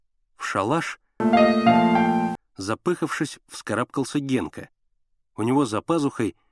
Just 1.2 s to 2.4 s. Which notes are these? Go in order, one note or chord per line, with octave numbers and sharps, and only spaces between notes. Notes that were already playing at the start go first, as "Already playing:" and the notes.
Already playing: A#2 A3
F5
D#5
A#2 F3 A3 F5
G5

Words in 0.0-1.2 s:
В шалаш,